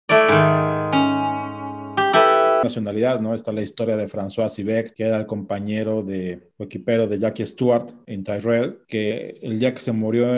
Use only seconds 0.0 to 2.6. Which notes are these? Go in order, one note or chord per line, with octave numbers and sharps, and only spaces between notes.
A3 E4 C#5 D5
G#2 D#3
C#4
G4
E4 G4 A4 B4